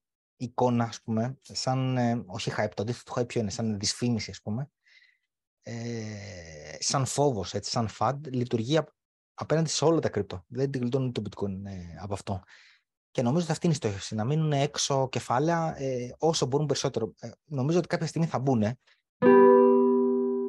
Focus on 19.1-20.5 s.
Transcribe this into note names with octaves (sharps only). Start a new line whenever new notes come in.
B3 G4